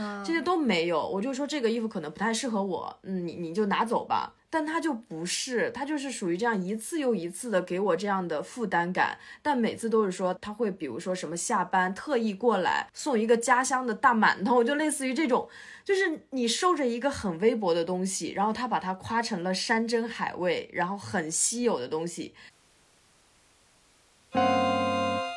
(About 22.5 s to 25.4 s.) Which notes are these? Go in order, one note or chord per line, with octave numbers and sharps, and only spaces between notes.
G2 A#3 C4 C#4 C5 F5 F#5 D#6